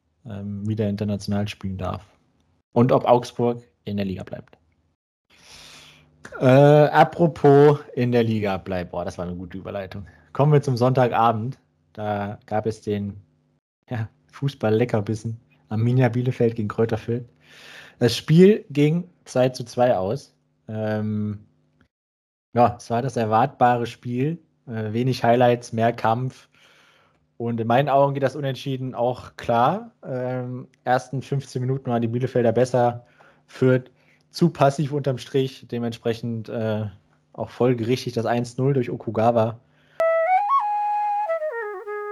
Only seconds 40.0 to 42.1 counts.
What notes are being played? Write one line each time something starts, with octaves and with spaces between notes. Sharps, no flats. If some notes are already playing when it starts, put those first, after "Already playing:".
Already playing: E5
F#5
G#5
C#6
G#5
E5
D#5
A#4
G#4
F#4
A#4
G#4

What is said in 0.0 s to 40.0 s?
ähm, wieder international spielen darf. Und ob Augsburg in der Liga bleibt. Äh, apropos in der Liga bleibt. Boah, das war eine gute Überleitung. Kommen wir zum Sonntagabend. Da gab es den ja, Fußball-Leckerbissen. Arminia Bielefeld gegen Kräuter Fürth. Das Spiel ging 2 zu 2 aus. Ähm, ja, es war das erwartbare Spiel. Äh, wenig Highlights, mehr Kampf. Und in meinen Augen geht das Unentschieden auch klar. Ähm, ersten 15 Minuten waren die Bielefelder besser, führt zu passiv unterm Strich, dementsprechend äh, auch folgerichtig das 1-0 durch Okugawa.